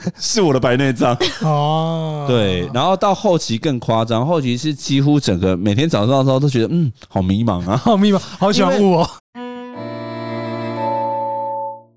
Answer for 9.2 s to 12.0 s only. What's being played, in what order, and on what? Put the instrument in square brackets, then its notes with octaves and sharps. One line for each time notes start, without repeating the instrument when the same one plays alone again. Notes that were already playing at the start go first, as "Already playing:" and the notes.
[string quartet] B3
A#2 D4 E4
[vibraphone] C#5 A5